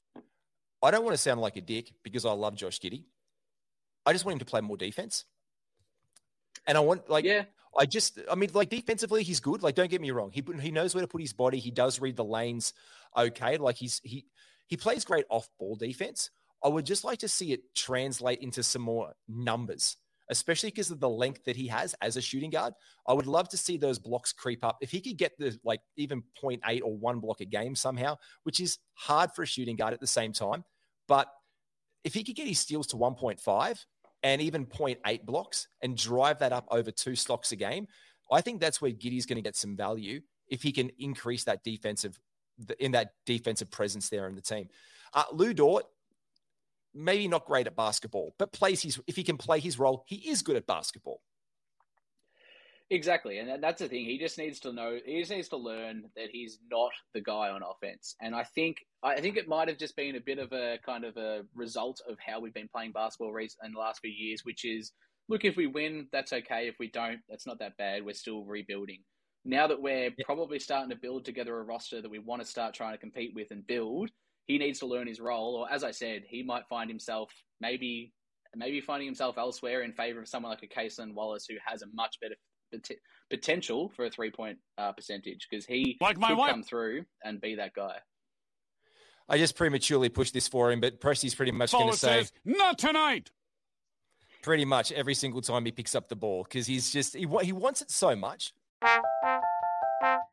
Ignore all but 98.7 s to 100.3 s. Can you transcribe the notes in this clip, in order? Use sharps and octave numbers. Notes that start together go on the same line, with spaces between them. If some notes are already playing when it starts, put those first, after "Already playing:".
A#3 G5 A#5
E5 G5
C4 F5 A5
F5 A5
F5 A5
E5 G5
C4 F5 A5